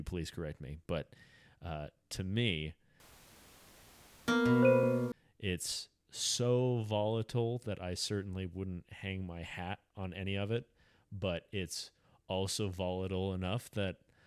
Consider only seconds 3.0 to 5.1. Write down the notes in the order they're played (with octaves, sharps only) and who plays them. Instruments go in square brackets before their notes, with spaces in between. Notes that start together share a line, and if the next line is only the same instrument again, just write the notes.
[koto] A#3 [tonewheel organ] B3
[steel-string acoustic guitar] B2
[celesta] C5 D#7